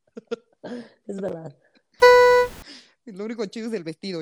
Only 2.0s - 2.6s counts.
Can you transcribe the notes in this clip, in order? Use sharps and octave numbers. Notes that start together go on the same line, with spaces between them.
B4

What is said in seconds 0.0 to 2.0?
Es verdad.